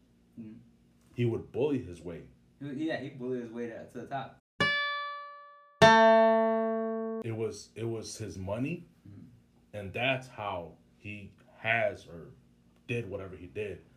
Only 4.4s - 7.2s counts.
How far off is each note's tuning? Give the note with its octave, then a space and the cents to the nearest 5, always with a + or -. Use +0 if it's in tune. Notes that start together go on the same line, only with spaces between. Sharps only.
D5 -25
A3 +30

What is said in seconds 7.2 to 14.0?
It was it was his money, Mhm. and that's how he has or did whatever he did